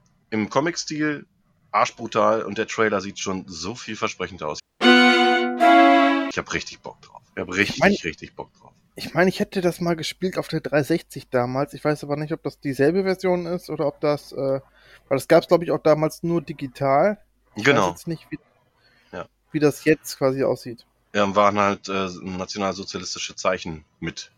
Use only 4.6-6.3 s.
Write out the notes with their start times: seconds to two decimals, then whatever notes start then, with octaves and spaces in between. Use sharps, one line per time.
4.82 B3 F4 F#5
5.60 C#4 E4 F5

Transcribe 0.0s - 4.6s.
im Comic-Stil, arschbrutal und der Trailer sieht schon so vielversprechend aus.